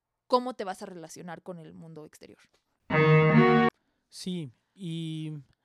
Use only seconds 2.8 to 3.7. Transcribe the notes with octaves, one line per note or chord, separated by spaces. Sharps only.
D#3
A#3 F#4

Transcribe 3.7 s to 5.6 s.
Sí, y